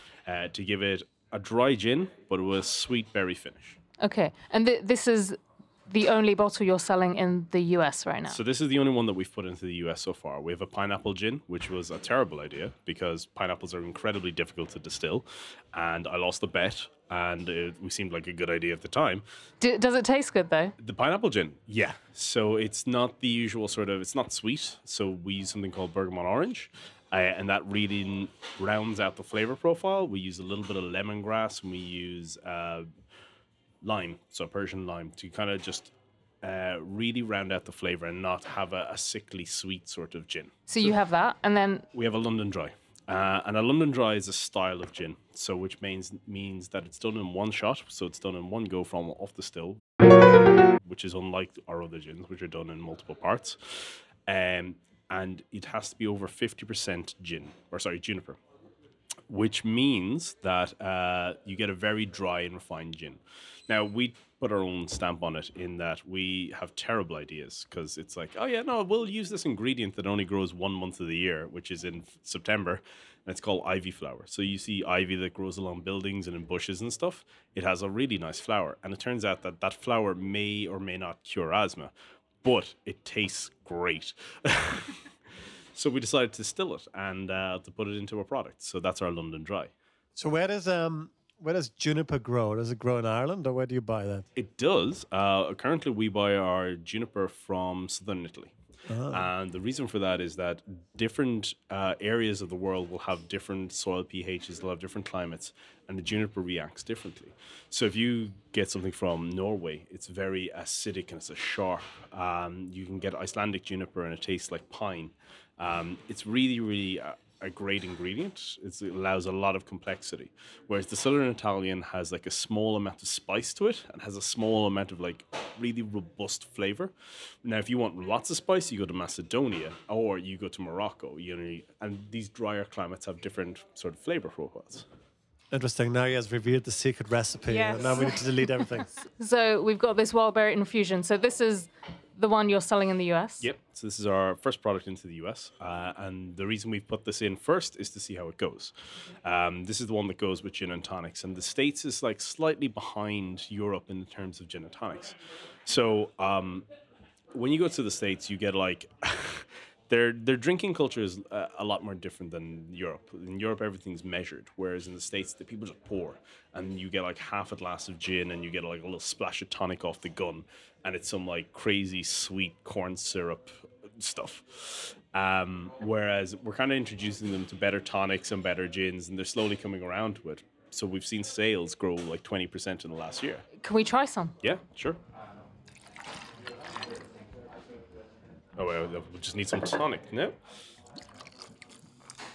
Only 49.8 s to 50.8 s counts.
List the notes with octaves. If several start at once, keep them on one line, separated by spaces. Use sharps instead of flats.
A#2 F#3 A#3
C#5
B4
A#4
G4
F#4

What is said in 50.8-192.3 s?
which is unlike our other gins, which are done in multiple parts. Um, and it has to be over fifty percent gin, or sorry, juniper, which means that uh, you get a very dry and refined gin. Now we put our own stamp on it in that we have terrible ideas because it's like, oh yeah, no, we'll use this ingredient that only grows one month of the year, which is in September, and it's called ivy flower. So you see ivy that grows along buildings and in bushes and stuff. It has a really nice flower, and it turns out that that flower may or may not cure asthma, but it tastes great. So we decided to distill it and uh, to put it into a product. So that's our London Dry. So where does um where does juniper grow? Does it grow in Ireland, or where do you buy that? It does. Uh, currently, we buy our juniper from southern Italy. And the reason for that is that different uh, areas of the world will have different soil pHs, they'll have different climates, and the juniper reacts differently. So if you get something from Norway, it's very acidic and it's a sharp. Um, you can get Icelandic juniper and it tastes like pine. Um, it's really, really a, a great ingredient. It's, it allows a lot of complexity. Whereas the Southern Italian has like a small amount of spice to it and has a small amount of like really robust flavor. Now, if you want lots of spice, you go to Macedonia or you go to Morocco. You know, and these drier climates have different sort of flavor profiles. Interesting. Now he has revealed the secret recipe. Yes. And now we need to delete everything. so we've got this wild berry infusion. So this is the one you're selling in the US. Yep. So this is our first product into the US, uh, and the reason we've put this in first is to see how it goes. Um, this is the one that goes with gin and tonics, and the states is like slightly behind Europe in terms of gin and tonics. So um, when you go to the states, you get like. Their, their drinking culture is uh, a lot more different than Europe. In Europe, everything's measured, whereas in the States, the people just pour. And you get like half a glass of gin and you get like a little splash of tonic off the gun. And it's some like crazy sweet corn syrup stuff. Um, whereas we're kind of introducing them to better tonics and better gins, and they're slowly coming around to it. So we've seen sales grow like 20% in the last year. Can we try some? Yeah, sure. Oh, well, we just need some tonic, no?